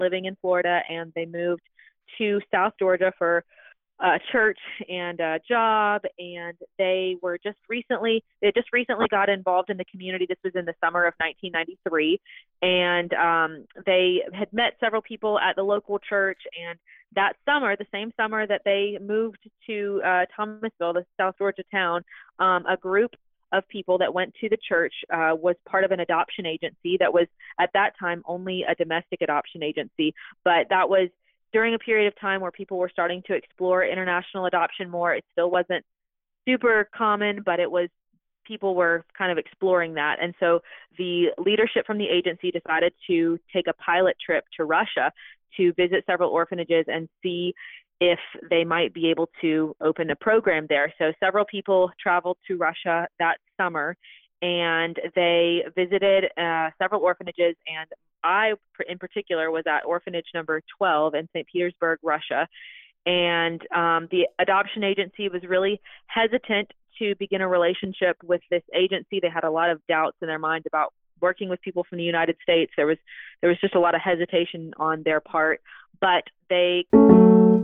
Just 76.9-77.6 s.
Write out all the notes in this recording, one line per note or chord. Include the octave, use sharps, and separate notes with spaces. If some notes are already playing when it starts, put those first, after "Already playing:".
A3 C#4
F#3 A3